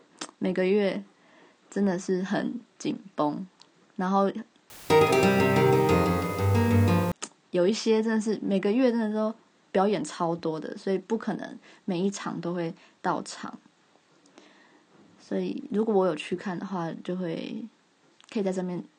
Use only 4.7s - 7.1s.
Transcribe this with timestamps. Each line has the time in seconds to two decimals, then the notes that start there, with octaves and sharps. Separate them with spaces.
4.90 D#3 A#4
5.01 G#4
5.07 C3
5.12 G4
5.23 G3
5.40 C3
5.56 D#3
5.72 D#3
5.89 F2 G#4
6.06 F2
6.22 G2
6.38 G2
6.55 A#3
6.71 G2
6.88 F3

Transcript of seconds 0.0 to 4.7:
每个月真的是很紧绷。然后